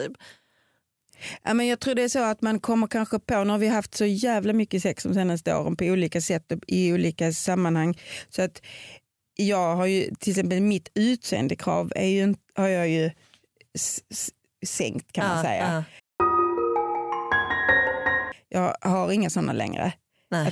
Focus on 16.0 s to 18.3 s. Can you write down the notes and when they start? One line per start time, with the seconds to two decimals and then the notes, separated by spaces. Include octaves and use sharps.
16.20 F4 D#6
16.39 F4
16.57 A#4
16.76 G#5
16.95 G#5
17.12 C6
17.32 C6 G#6
17.50 C6 A#6
17.69 C5 A#6
17.87 C5
18.06 C6 A#6